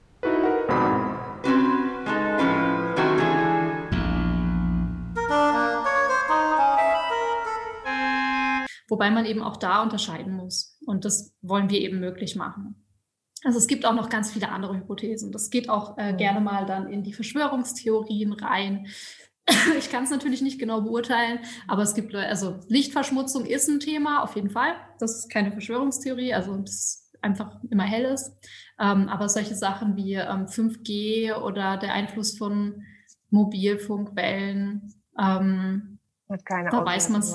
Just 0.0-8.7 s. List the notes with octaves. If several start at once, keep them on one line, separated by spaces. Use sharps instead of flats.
D#4 E4 F#4 A4 B4
A#4 F#5
G#1 F2 G#2 B2 C5 B5
C4 C#4 F#4 B4
G#3 D#4 A4
A2 F3 C#4 B4 F5
D#3 F#3 A3 C4 F#4 A4
D3 E3 G#3 G#4 A4
A#1 E2
A#4
D4
A#3
C#5
C5
D#4
C#4
E5
B5
A#4
A4
C4 G#5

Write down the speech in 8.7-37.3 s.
wobei man eben auch da unterscheiden muss. Und das wollen wir eben möglich machen. Also es gibt auch noch ganz viele andere Hypothesen. Das geht auch äh, gerne mal dann in die Verschwörungstheorien rein. Ich kann es natürlich nicht genau beurteilen, aber es gibt, also Lichtverschmutzung ist ein Thema, auf jeden Fall. Das ist keine Verschwörungstheorie, also das einfach immer hell ist. Ähm, aber solche Sachen wie ähm, 5G oder der Einfluss von Mobilfunkwellen, ähm, keine da weiß man es.